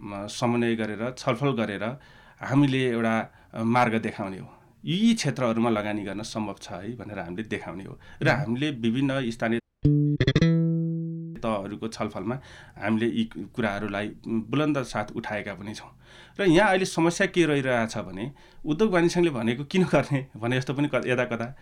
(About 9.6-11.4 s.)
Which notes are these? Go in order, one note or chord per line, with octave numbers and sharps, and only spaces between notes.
D3
B2
C3
D3
E3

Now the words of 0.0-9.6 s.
समन्वय गरेर छलफल गरेर हामीले एउटा मार्ग देखाउने हो। यी क्षेत्रहरूमा लगानी गर्न सम्भव छ है भनेर हामीले देखाउने हो। र हामीले विभिन्न स्थानीय